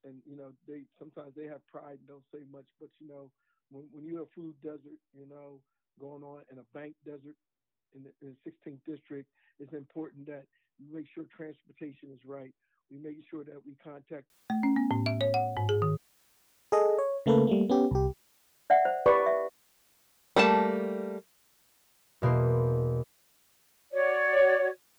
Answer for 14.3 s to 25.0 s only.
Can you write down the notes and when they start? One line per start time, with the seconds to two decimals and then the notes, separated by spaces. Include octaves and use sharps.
14.50 A3
14.63 C#4
14.76 B3
14.91 A2
15.06 E5
15.21 C#5
15.34 F#5
15.57 G#2
15.69 G#4
15.82 D#3
16.72 G#4 A4 D#5
16.98 C#5
17.26 C#3 A3 A#3 A4 B4
17.47 G3 A3 A#3
17.69 B3 C#4 G4
17.91 C2 G4
18.70 D5 E5 F#5
18.85 C5
19.06 G4 B4 D5 C#6
19.26 E5
20.36 G3 A3 A#3 A5
22.22 E2 B2 A#3 C5
23.92 F#4 C#5 D5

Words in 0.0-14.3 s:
and, you know, they sometimes they have pride and don't say much, but, you know, when, when you're a food desert, you know, going on in a bank desert in the, in the 16th district, it's important that you make sure transportation is right. We make sure that we contact